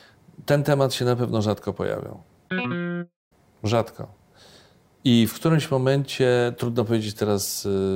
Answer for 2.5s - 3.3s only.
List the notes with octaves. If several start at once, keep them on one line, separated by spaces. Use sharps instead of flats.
F#3
B3
B2
F3